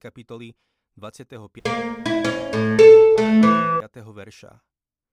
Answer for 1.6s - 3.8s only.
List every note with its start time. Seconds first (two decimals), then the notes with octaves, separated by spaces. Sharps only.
1.65 A#3
2.06 E4
2.24 C#4
2.53 A2
2.79 A4
3.18 A3
3.43 E3